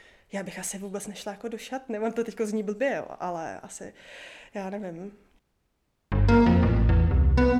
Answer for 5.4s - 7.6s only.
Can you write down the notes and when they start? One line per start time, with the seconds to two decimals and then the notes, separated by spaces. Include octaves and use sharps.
6.12 G1
6.28 A#3
6.46 F2
6.63 A1
6.89 E2
7.11 C2
7.37 B3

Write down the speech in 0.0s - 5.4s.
já bych asi vůbec nešla jako do šat. Nemám to teďko zní blbě, jo, ale asi, já nevím,